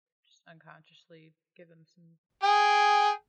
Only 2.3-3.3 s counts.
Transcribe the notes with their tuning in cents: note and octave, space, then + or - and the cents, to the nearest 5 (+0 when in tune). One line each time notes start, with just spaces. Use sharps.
G#4 +0 G5 +0